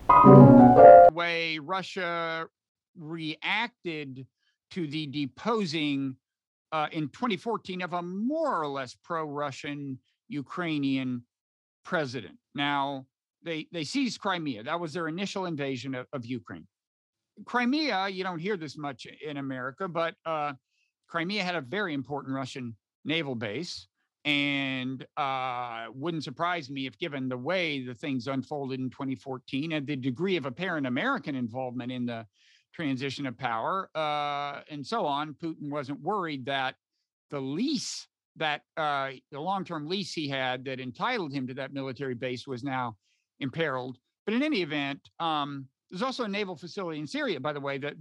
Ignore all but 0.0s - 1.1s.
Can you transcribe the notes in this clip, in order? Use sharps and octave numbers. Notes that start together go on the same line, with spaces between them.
B5 C6 D#6
C#3 G3 B3
B2 C#4
F#5
C5 D5 F5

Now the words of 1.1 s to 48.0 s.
way Russia reacted to the deposing uh, in 2014 of a more or less pro Russian Ukrainian president. Now, they, they seized Crimea. That was their initial invasion of, of Ukraine. Crimea, you don't hear this much in America, but uh, Crimea had a very important Russian naval base. And uh, wouldn't surprise me if, given the way the things unfolded in 2014 and the degree of apparent American involvement in the transition of power uh, and so on, Putin wasn't worried that the lease that uh, the long-term lease he had that entitled him to that military base was now imperiled. But in any event, um, there's also a naval facility in Syria, by the way, that